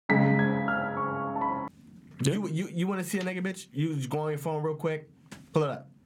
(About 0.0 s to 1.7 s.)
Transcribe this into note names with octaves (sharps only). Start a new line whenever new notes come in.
C#3 G#3 B6
G#6
F6
C#6
A5
B5